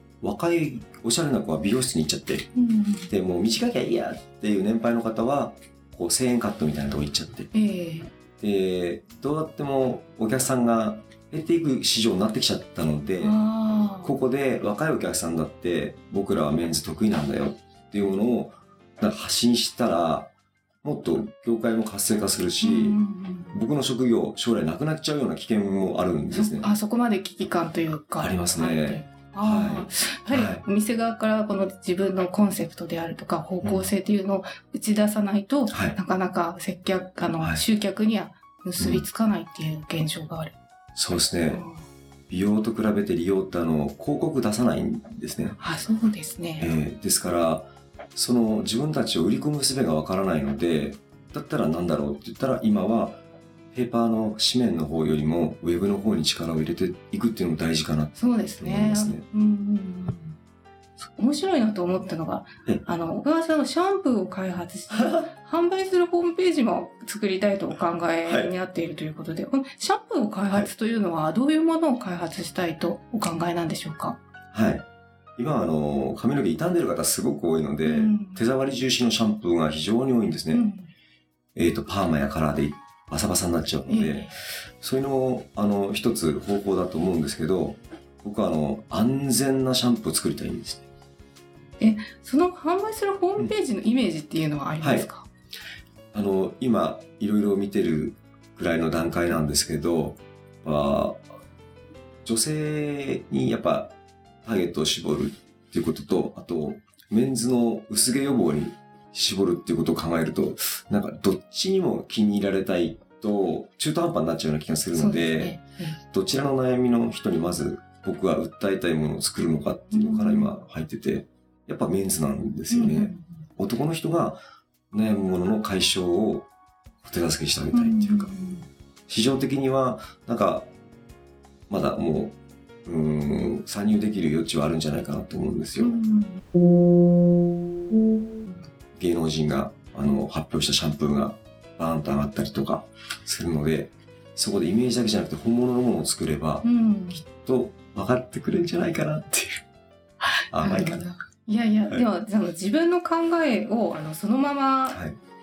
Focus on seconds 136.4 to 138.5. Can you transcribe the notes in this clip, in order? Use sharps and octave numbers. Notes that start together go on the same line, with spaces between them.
F3
A3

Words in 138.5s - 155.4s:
芸能人があの発表したシャンプーがバーンと上がったりとかするので、そこでイメージだけじゃなくて本物のものを作れば、うんと分かってくれるんじゃないかなっていう。甘いかな。いやいや、はいでも、その自分の考えを、あの、そのままはい。